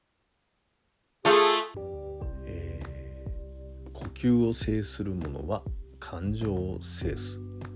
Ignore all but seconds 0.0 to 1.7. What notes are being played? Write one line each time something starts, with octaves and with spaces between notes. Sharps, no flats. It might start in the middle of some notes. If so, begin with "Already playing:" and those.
A3 F4 G#4 A4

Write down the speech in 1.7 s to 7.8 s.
え呼吸を制する者は感情を制す。